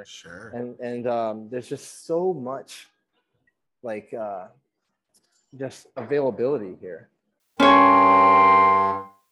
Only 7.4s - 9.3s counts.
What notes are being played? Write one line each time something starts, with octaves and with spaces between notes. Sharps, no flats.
G2 C#4 A#4 C#5 G5 C6